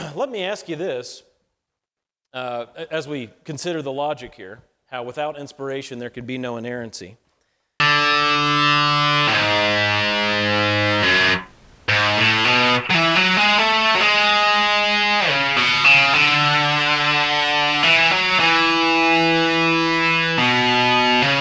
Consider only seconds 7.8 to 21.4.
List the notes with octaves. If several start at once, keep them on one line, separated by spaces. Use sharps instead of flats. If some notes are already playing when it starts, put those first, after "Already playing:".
Already playing: D3
A2
G#2
F#2
G#2
A2
B2
F#3
E3
F#3
G#3
A3
F#3
G#3
C#3
B2
C#3
D3
E3
F#3
E3
B2
C#3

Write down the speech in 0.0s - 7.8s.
let me ask you this uh, as we consider the logic here how without inspiration there could be no inerrancy.